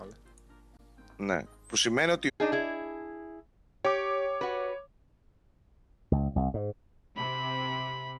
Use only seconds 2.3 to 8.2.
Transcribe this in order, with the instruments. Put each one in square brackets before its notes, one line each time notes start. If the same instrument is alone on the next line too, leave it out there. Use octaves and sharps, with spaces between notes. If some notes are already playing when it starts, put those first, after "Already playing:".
[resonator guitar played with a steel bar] D4 D#4 G#4
E4 G#4
[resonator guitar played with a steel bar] G4 [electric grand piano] C#5 D6
[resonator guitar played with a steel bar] F#4 B4
[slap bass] C#2
C2
G#2
[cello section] C3 [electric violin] B5